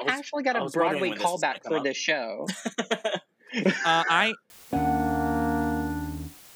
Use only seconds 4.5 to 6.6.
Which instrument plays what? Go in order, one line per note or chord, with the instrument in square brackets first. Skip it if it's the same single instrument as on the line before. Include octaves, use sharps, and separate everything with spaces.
[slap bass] D#2 C#4 [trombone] A#3 [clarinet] D4 [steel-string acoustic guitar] F#5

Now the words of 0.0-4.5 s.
I was- actually got a Broadway when this callback for up. this show. Uh, I